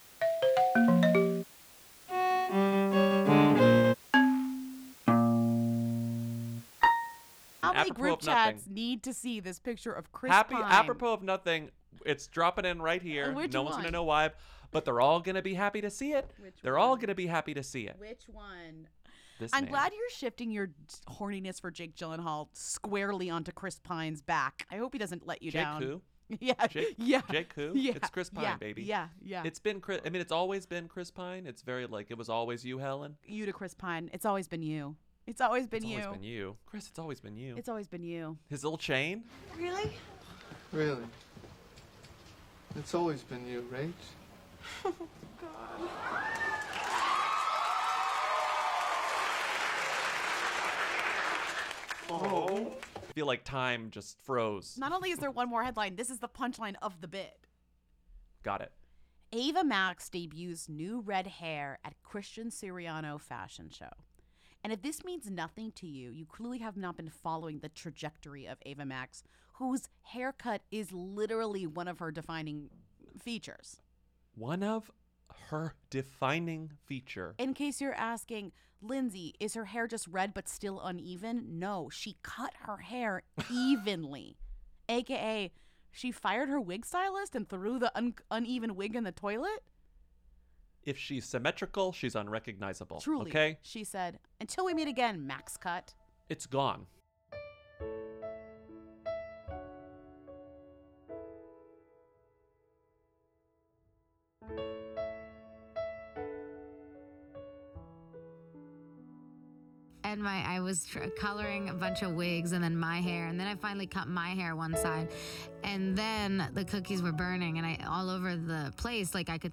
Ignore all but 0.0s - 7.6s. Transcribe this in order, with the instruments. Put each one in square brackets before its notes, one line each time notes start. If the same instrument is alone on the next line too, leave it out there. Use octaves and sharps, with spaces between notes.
[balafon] E5
C5
F#5
A#3
F3
D#5
G4
[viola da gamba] F#4
G3
G3 C#5
D3 G#3
A#2 C5
[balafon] C4
[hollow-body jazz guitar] A#2
A#5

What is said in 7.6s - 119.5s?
How many apropos group of nothing. chats need to see this picture of Chris Happy Pine? apropos of nothing. It's dropping in right here. Which no one's gonna know why, but they're all gonna be happy to see it. Which they're all gonna be happy to see it. Which one? This I'm man. glad you're shifting your horniness for Jake Gyllenhaal squarely onto Chris Pine's back. I hope he doesn't let you Jake down. who? Yeah, Jake, yeah, Jake who? yeah, it's Chris Pine, yeah, baby. Yeah, yeah. It's been Chris. I mean, it's always been Chris Pine. It's very like it was always you, Helen. you to Chris Pine. It's always been you. It's always been It's you. always been you, Chris. It's always been you. It's always been you. His little chain. Really? Really? It's always been you, Rach. Oh. I feel like time just froze. Not only is there one more headline, this is the punchline of the bit. Got it. Ava Max debuts new red hair at Christian Siriano fashion show. And if this means nothing to you, you clearly have not been following the trajectory of Ava Max, whose haircut is literally one of her defining features. One of her defining feature. In case you're asking, Lindsay, is her hair just red but still uneven? No, she cut her hair evenly. AKA, she fired her wig stylist and threw the un- uneven wig in the toilet? If she's symmetrical, she's unrecognizable. Truly. Okay? She said, until we meet again, Max Cut. It's gone. And my I was coloring a bunch of wigs and then my hair and then I finally cut my hair one side. And then the cookies were burning and I all over the place like I could